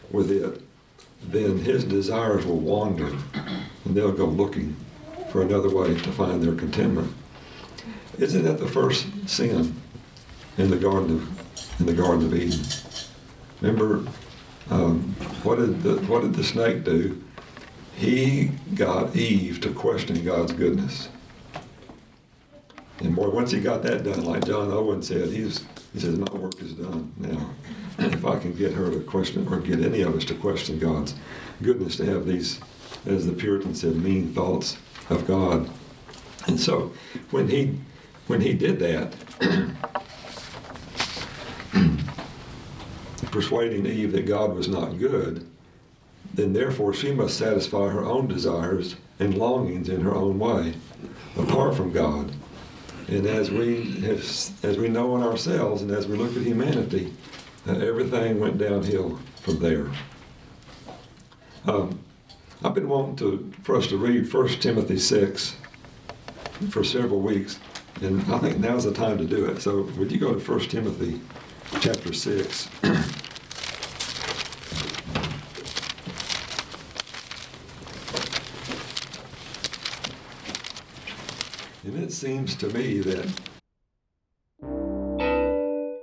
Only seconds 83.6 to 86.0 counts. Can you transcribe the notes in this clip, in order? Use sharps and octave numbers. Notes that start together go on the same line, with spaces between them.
C2 D4
B4 A5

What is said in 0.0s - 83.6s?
with it, then his desires will wander and they'll go looking for another way to find their contentment. Isn't that the first sin in the Garden of in the Garden of Eden? Remember, um, what did the what did the snake do? He got Eve to question God's goodness. And boy, once he got that done, like John Owen said, he's he says, My work is done now. if I can get her to question, or get any of us to question God's goodness, to have these, as the Puritan said, mean thoughts of God. And so when he when he did that, persuading Eve that God was not good, then therefore she must satisfy her own desires and longings in her own way, apart from God. And as we as we know in ourselves, and as we look at humanity, uh, everything went downhill from there. Um, I've been wanting to for us to read 1 Timothy six for several weeks, and I think now's the time to do it. So, would you go to 1 Timothy chapter six? And it seems to me that